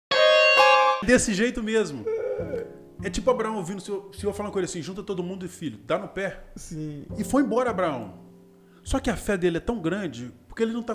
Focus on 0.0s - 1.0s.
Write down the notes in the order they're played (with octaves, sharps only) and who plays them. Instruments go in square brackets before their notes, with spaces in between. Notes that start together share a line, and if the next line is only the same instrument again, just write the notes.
[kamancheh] C5 D#5 [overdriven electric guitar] C#5
[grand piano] C5 G#5 [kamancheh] D6